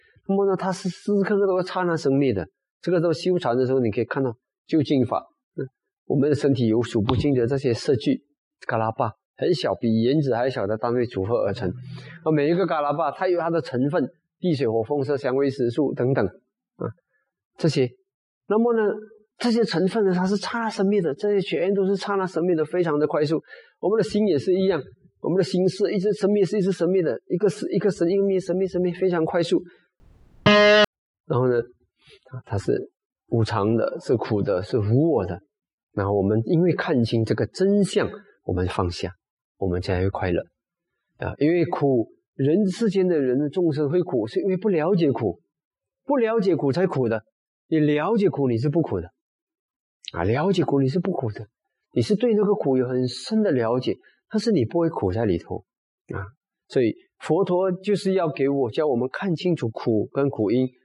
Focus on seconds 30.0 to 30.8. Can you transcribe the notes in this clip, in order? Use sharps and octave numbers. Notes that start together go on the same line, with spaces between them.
G#3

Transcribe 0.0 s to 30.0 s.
那么呢，它是时时刻刻都会刹那生灭的。这个时候修禅的时候，你可以看到究竟法。我们的身体有数不尽的这些色聚，嘎拉巴很小，比原子还小的单位组合而成。而每一个嘎拉巴，它有它的成分，地水火风色香味食素等等啊，这些。那么呢？这些成分呢，它是刹那生灭的，这些全都是刹那生灭的，非常的快速。我们的心也是一样，我们的心是一直生灭，是一直生灭的，一个是一个生一个灭，生灭生灭，非常快速。